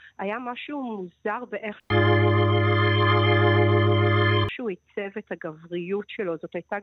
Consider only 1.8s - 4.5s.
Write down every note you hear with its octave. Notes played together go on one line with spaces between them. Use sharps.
G#2 F4 G#4 D5 C6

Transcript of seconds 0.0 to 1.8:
היה משהו מוזר באיך